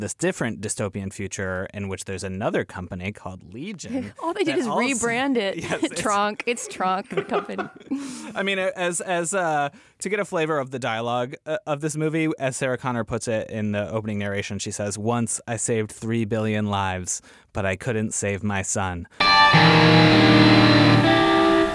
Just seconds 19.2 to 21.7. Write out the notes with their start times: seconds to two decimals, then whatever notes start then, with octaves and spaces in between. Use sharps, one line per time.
19.21 D5 G5 A5
19.54 A#2 D#3 E3
20.12 G2 D4
21.03 E4 G4